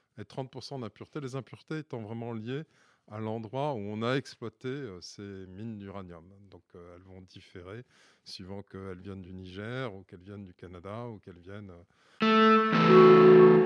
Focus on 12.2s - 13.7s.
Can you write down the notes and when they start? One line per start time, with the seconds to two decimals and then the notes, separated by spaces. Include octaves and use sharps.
12.22 A3
12.72 E2 A3
12.88 F#4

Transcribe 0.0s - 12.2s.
et 30% d'impuretés. Les impuretés étant vraiment liées à l'endroit où on a exploité euh, ces mines d'uranium. Donc euh, elles vont différer suivant qu'elles viennent du Niger ou qu'elles viennent du Canada ou qu'elles viennent